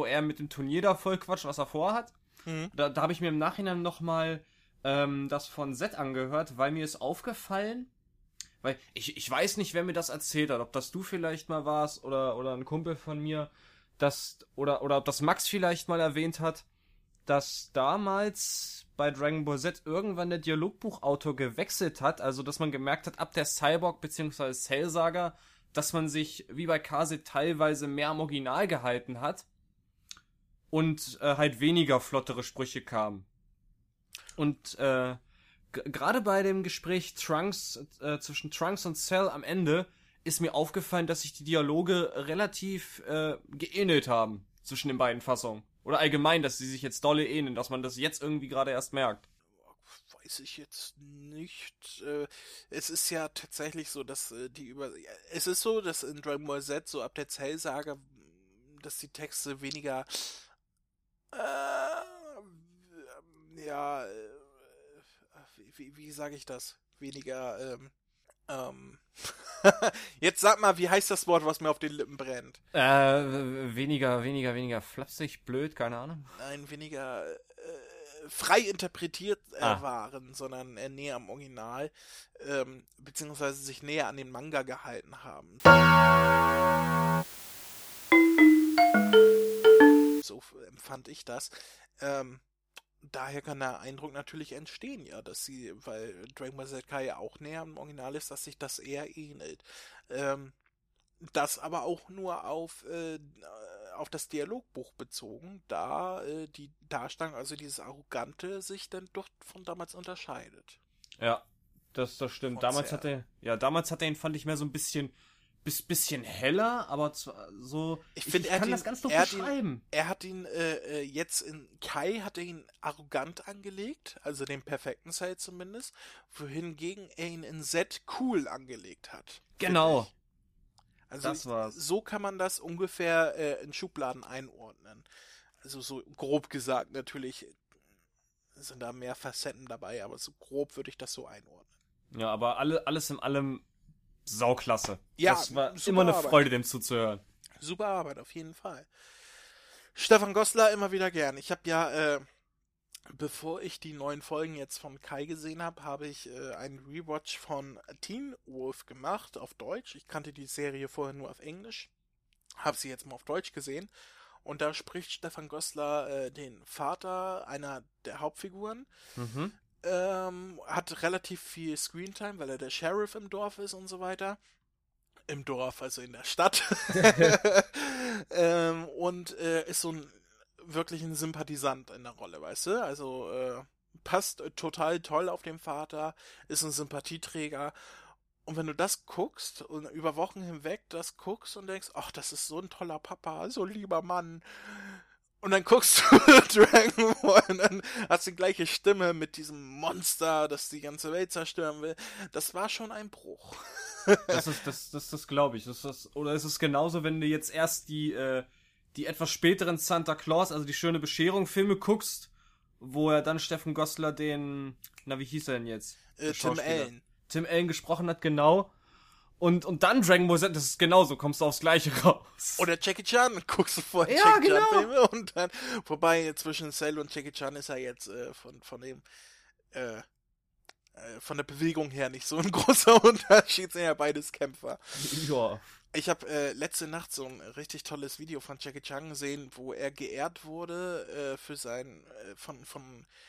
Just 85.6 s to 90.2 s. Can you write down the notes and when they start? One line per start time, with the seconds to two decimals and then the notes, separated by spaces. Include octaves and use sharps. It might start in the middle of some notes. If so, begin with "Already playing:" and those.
85.65 E2 C#5 F6
88.12 E4
88.38 D#4
88.78 F5
88.94 G#3
89.13 A4
89.64 A4
89.80 D4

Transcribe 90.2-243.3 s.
So empfand ich das. Ähm, daher kann der Eindruck natürlich entstehen, ja, dass sie, weil Dragon Ball Z ja auch näher am Original ist, dass sich das eher ähnelt. Ähm, das aber auch nur auf, äh, auf das Dialogbuch bezogen, da äh, die Darstellung, also dieses Arrogante, sich dann doch von damals unterscheidet. Ja, das, das stimmt. Von damals hatte, ja, damals hat er ihn, fand ich, mehr so ein bisschen bis bisschen heller, aber zwar so. Ich finde, er kann ihn, das ganz doch er beschreiben. Ihn, er hat ihn äh, äh, jetzt in Kai hat er ihn arrogant angelegt, also den perfekten Style zumindest, wohingegen er ihn in Z cool angelegt hat. Genau. Also das war's. so kann man das ungefähr äh, in Schubladen einordnen. Also so grob gesagt natürlich sind da mehr Facetten dabei, aber so grob würde ich das so einordnen. Ja, aber alle, alles in allem sauklasse. Ja, das war immer eine Arbeit. Freude, dem zuzuhören. Super Arbeit, auf jeden Fall. Stefan Goslar immer wieder gern. Ich habe ja, äh, bevor ich die neuen Folgen jetzt von Kai gesehen habe, habe ich äh, einen Rewatch von Teen Wolf gemacht auf Deutsch. Ich kannte die Serie vorher nur auf Englisch, habe sie jetzt mal auf Deutsch gesehen. Und da spricht Stefan Goslar äh, den Vater einer der Hauptfiguren. Mhm ähm, hat relativ viel Screentime, weil er der Sheriff im Dorf ist und so weiter. Im Dorf, also in der Stadt. ähm, und äh, ist so ein wirklich ein Sympathisant in der Rolle, weißt du? Also äh, passt total toll auf den Vater, ist ein Sympathieträger. Und wenn du das guckst und über Wochen hinweg das guckst und denkst, ach, das ist so ein toller Papa, so ein lieber Mann, und dann guckst du Dragon Ball und dann hast du die gleiche Stimme mit diesem Monster, das die ganze Welt zerstören will. Das war schon ein Bruch. das ist, das, das, das glaube ich. Das ist, oder ist es genauso, wenn du jetzt erst die, äh, die etwas späteren Santa Claus, also die schöne Bescherung Filme guckst, wo er dann Steffen Gosler den, na, wie hieß er denn jetzt? Äh, Tim Allen. Tim Allen gesprochen hat, genau. Und, und dann Dragon Ball Z, das ist genauso, kommst du aufs Gleiche raus. Oder Jackie Chan, guckst du vorher ja, Jackie genau. Chan Filme und dann, wobei zwischen Cell und Jackie Chan ist er jetzt äh, von, von dem, äh, äh, von der Bewegung her nicht so ein großer Unterschied, sind ja beides Kämpfer. Ja. Ich habe äh, letzte Nacht so ein richtig tolles Video von Jackie Chan gesehen, wo er geehrt wurde äh, für sein äh, von von